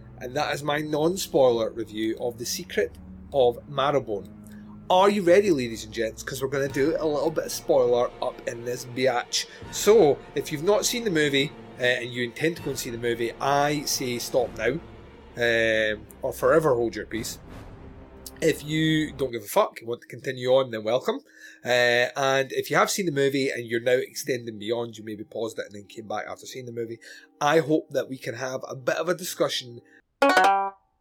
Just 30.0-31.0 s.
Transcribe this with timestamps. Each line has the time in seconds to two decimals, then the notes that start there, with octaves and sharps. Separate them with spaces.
30.22 C#4
30.29 F#4
30.37 F#3
30.44 G3